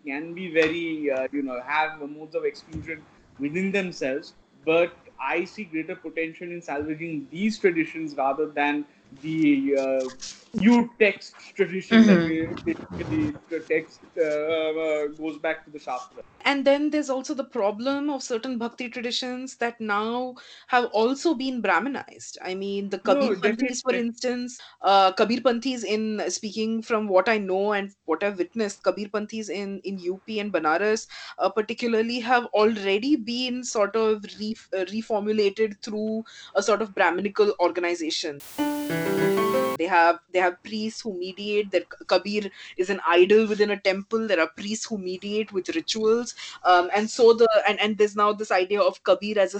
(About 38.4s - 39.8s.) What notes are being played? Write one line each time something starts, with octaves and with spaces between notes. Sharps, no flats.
D4
E3
G3
E3
G3
A3
C4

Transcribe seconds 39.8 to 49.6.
They have they have priests who mediate. That Kabir is an idol within a temple. There are priests who mediate with rituals, um, and so the and and there's now this idea of Kabir as a